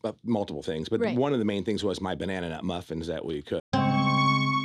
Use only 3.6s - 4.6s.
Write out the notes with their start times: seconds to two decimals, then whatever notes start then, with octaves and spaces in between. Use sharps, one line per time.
3.73 C#3 G#3 C4 C#6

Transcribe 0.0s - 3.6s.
uh, multiple things, but Right. one of the main things was my banana nut muffins that we could.